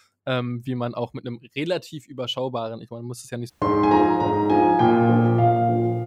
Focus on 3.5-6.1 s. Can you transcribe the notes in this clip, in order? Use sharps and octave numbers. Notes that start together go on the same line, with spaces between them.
G#2 C6
G#5
F3 A#5
G#2 A#5
F3 G#5
A#2 G5
F3
A#2 F5
F3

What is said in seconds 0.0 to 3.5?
ähm, wie man auch mit einem relativ überschaubaren, ich meine, man muss es ja nicht